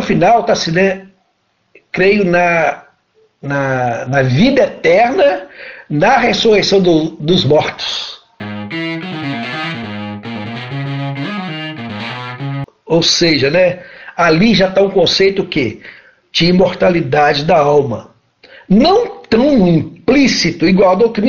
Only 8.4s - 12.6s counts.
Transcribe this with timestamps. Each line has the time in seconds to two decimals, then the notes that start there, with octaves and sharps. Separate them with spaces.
8.41 G#2
8.72 E3
9.03 F#3
9.12 D#3
9.23 C#3
9.32 A#2
9.43 B2
9.53 D#3
9.63 E3
9.74 A#2
9.83 G#2
10.25 A#2
10.35 G#2
10.46 A#2
10.56 B2
10.71 C#3
10.86 C#3
11.17 C#3
11.27 G#3
11.37 F#3
11.48 D#3
11.78 A#2
11.89 G#2
12.00 A#2
12.09 B2
12.40 C#3